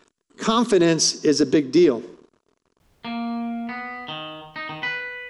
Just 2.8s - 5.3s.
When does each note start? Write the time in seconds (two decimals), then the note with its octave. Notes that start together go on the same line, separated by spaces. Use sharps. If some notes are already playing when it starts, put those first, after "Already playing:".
3.05 A#3
3.69 B3
4.08 D#3
4.56 D#4
4.69 D#3
4.83 B4